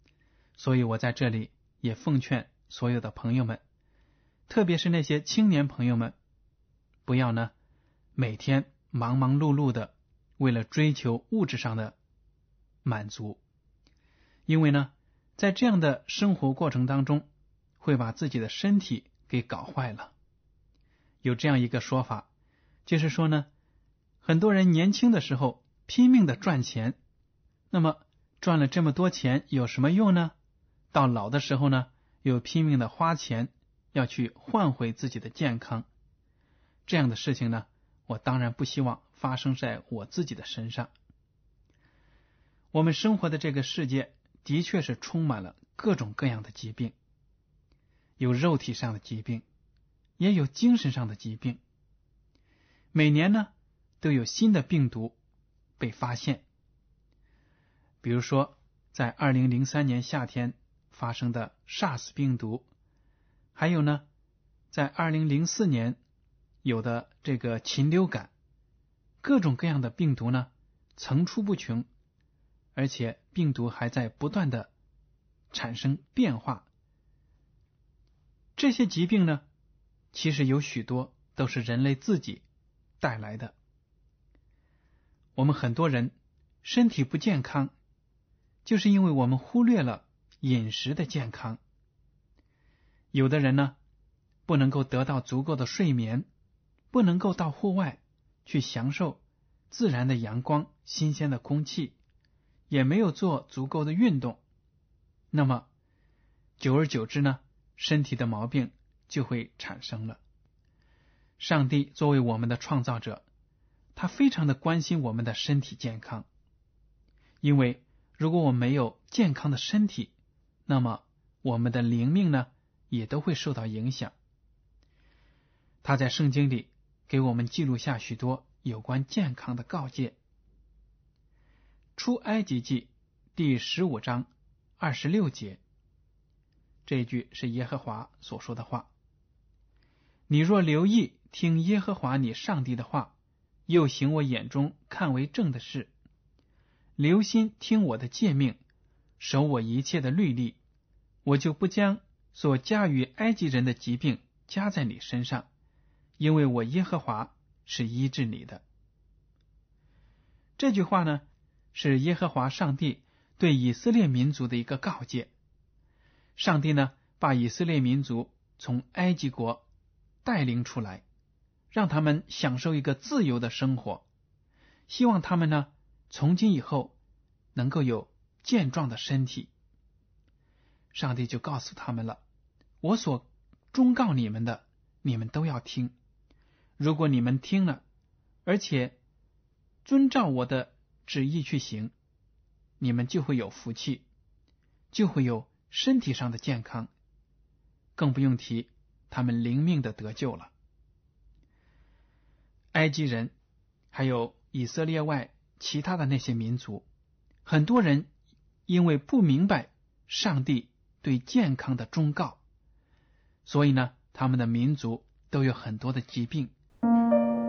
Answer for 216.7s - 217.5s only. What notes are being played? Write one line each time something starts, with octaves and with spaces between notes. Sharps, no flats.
A#3
D5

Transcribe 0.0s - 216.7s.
所以我在这里也奉劝所有的朋友们，特别是那些青年朋友们，不要呢每天。忙忙碌碌的，为了追求物质上的满足，因为呢，在这样的生活过程当中，会把自己的身体给搞坏了。有这样一个说法，就是说呢，很多人年轻的时候拼命的赚钱，那么赚了这么多钱有什么用呢？到老的时候呢，又拼命的花钱要去换回自己的健康，这样的事情呢？我当然不希望发生在我自己的身上。我们生活的这个世界的确是充满了各种各样的疾病，有肉体上的疾病，也有精神上的疾病。每年呢都有新的病毒被发现，比如说在二零零三年夏天 发生的 SARS 病毒，还有呢在二零零四年。有的这个禽流感，各种各样的病毒呢层出不穷，而且病毒还在不断的产生变化。这些疾病呢，其实有许多都是人类自己带来的。我们很多人身体不健康，就是因为我们忽略了饮食的健康。有的人呢，不能够得到足够的睡眠。不能够到户外去享受自然的阳光、新鲜的空气，也没有做足够的运动，那么久而久之呢，身体的毛病就会产生了。上帝作为我们的创造者，他非常的关心我们的身体健康，因为如果我们没有健康的身体，那么我们的灵命呢也都会受到影响。他在圣经里。给我们记录下许多有关健康的告诫。出埃及记第十五章二十六节，这句是耶和华所说的话：“你若留意听耶和华你上帝的话，又行我眼中看为正的事，留心听我的诫命，守我一切的律例，我就不将所驾驭埃及人的疾病加在你身上。”因为我耶和华是医治你的。这句话呢，是耶和华上帝对以色列民族的一个告诫。上帝呢把以色列民族从埃及国带领出来，让他们享受一个自由的生活，希望他们呢从今以后能够有健壮的身体。上帝就告诉他们了：“我所忠告你们的，你们都要听。如果你们听了，而且遵照我的旨意去行，你们就会有福气，就会有身体上的健康，更不用提他们灵命的得救了。”埃及人，还有以色列外其他的那些民族，很多人因为不明白上帝。对健康的忠告，所以呢，他们的民族都有很多的疾病，